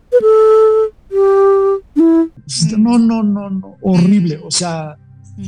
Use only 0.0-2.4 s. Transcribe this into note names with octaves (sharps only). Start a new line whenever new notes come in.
B4
A4
G4
D4
E4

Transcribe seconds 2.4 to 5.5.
No, no, no, no, horrible. O sea,